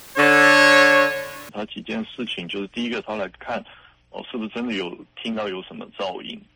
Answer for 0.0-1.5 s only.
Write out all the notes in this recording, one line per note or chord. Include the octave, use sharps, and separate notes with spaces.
D3 C#5